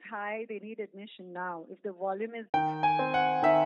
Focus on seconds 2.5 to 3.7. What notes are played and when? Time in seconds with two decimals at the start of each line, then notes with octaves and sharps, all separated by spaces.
2.54 D#3 G5
2.83 G#5
2.99 C4
3.14 F#5
3.42 D#3 E5